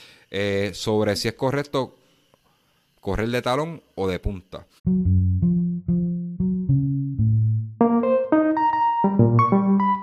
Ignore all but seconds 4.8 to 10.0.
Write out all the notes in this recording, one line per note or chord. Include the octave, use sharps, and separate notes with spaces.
F#3
F#2
F3
F3
F#3
C#3
A2
A#3
C5
D#4
A#5
A#5
G3
A#2
C#6
G3
B5